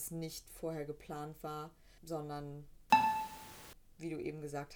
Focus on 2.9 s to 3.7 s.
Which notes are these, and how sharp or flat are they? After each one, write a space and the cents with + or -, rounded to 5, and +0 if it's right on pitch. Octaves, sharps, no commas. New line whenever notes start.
A5 -10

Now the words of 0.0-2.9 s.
es nicht vorher geplant war, sondern,